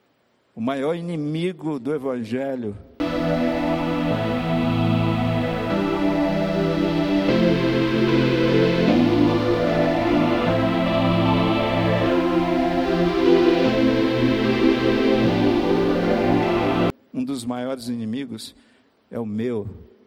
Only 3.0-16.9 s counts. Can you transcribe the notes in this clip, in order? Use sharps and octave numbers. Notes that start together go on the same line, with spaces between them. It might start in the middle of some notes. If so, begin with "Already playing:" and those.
Already playing: E3 B3 D4 E5
A2 E3 B3
E3 G3 D4 E5
C3 F3 A3 E4 C5
B4
A4
A2 E3 B3 D4 F4
D5
E5
F5
A2 F3 C4 E4 E5
D5
A4
F3 C4 E4 F4
G4
B4
B2 A3 C4 E4 C5
G4
A2 F3 B3 D4
F4
E5